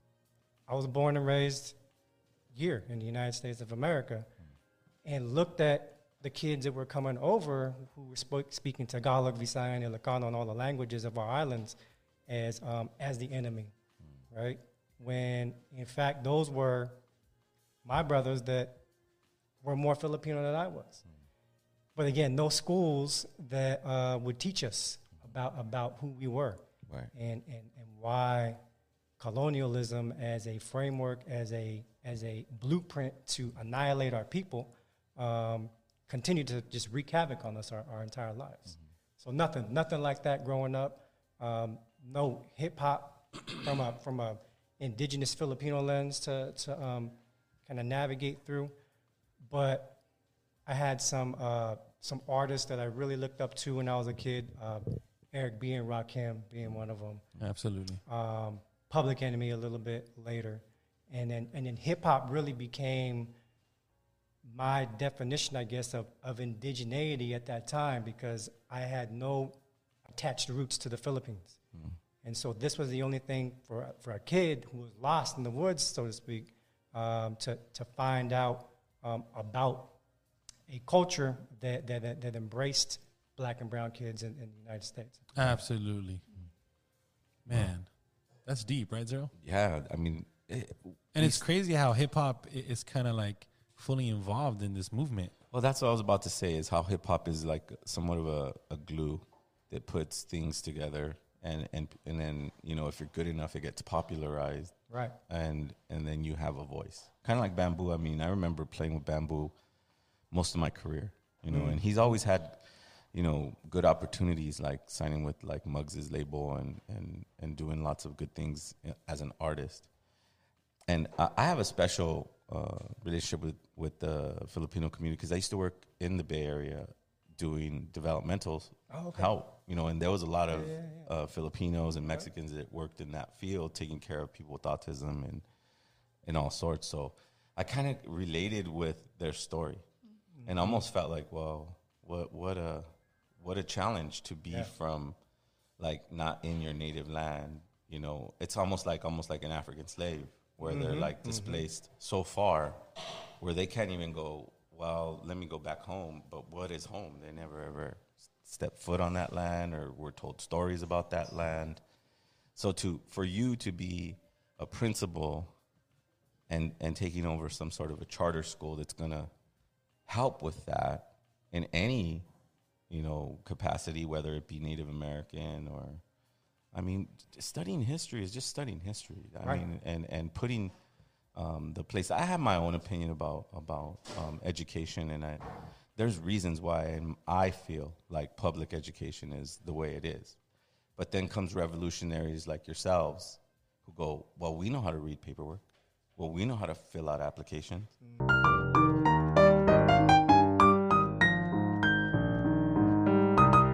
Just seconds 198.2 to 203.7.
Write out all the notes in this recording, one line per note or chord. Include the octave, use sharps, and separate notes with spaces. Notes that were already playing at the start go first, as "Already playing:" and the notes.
Already playing: C2
F6
F1 D6
D#3 D6
D#2 A#5
G3 D5
G#1 D#5
F5
D#3
G5
G2 G#5
G3 D6
G#1 D#6
F3 A#6
G#2
G#1 G6
A#1
D#3
G#2
G3
C2 D#6
D#6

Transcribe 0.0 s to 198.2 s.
I was born and raised here in the United States of America, and looked at the kids that were coming over who were spoke, speaking Tagalog, Visayan, Ilocano, and all the languages of our islands as um, as the enemy, right? When in fact those were my brothers that were more Filipino than I was. But again, no schools that uh, would teach us about about who we were Right. and, and, and why colonialism as a framework, as a as a blueprint to annihilate our people, um, continued to just wreak havoc on us our, our entire lives. So nothing, nothing like that growing up. Um, no hip hop from a from a indigenous Filipino lens to to um, kind of navigate through, but I had some uh, some artists that I really looked up to when I was a kid. Uh, Eric B and Rakim being one of them. Absolutely. Um, Public Enemy a little bit later, and then and then hip hop really became my definition, I guess, of, of indigeneity at that time because I had no attached roots to the Philippines. And so this was the only thing for, for a kid who was lost in the woods, so to speak, um, to, to find out um, about a culture that, that, that, that embraced black and brown kids in, in the United States. Absolutely. Man, that's deep, right, Zero? Yeah, I mean, it, And it's crazy how hip hop is kind of like fully involved in this movement. Well, that's what I was about to say. Is how hip hop is like somewhat of a, a glue that puts things together, and and and then you know if you're good enough, it gets popularized, Right. And and then you have a voice, kind of like Bambu. I mean, I remember playing with Bambu most of my career, you know, Mm. and he's always had, you know, good opportunities like signing with like Muggs's label and and and doing lots of good things as an artist and I, I have a special uh, relationship with with the Filipino community because I used to work in the Bay Area doing developmental Oh, okay. help. You know, and there was a lot of Yeah, yeah, Uh, Filipinos and Mexicans that worked in that field, taking care of people with autism and and all sorts. So I kind of related with their story, and almost felt like, well, what what a what a challenge to be Yeah. from like not in your native land. You know, it's almost like almost like an African slave where they're Mhm, like mhm. displaced so far where they can't even go. Well, let me go back home. But what is home? They never ever step foot on that land, or were told stories about that land. So to for you to be a principal and and taking over some sort of a charter school that's gonna help with that in any you know capacity, whether it be Native American or I mean, studying history is just studying history. I Right. mean, and and putting um, the place. I have my own opinion about about um, education, and I there's reasons why I feel like public education is the way it is. But then comes revolutionaries like yourselves who go, well, we know how to read paperwork. Well, we know how to fill out applications.